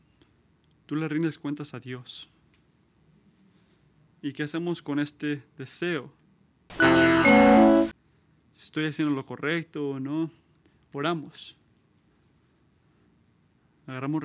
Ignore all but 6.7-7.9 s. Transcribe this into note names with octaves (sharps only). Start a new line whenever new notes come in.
F2 C3 E4 F#6
A3 B3 C#4 F#5
E4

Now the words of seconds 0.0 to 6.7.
Tú le rindes cuentas a Dios. ¿Y qué hacemos con este deseo?